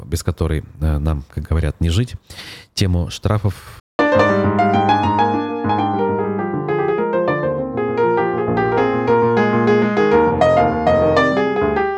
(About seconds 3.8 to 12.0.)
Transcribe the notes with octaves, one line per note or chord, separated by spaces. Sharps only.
D4 D5
C5
G#2 D5
G3
G#2
G3 F5
G#2 G5
D4 G#5
G#2 A#5
A#3 G#5
D4
A#3
G#2
G#5
D4 G5
G3
A#4
G#2
G3 G#4
F3 G4
D3
F3 G#4
F3 G4
G#4
G#3 A#4
F3 C5
D3 D5
D#2 C5
C4
A#2 G#4
A#2
A#4
F3
F3 G4
A#2 G#4
A#1
G4
A#2
A#4
C4 G#4
A#2
A#2 A#4
A#2
G#3 G#4
A#2
G#3 G#4
G#3
D#3 G#4
D#2 A#4
F1
F1 D#5
D#2 F5
D#2
F1 D#5
D#3
C3 D5
G3
G#4
G3
D2 G#4
G4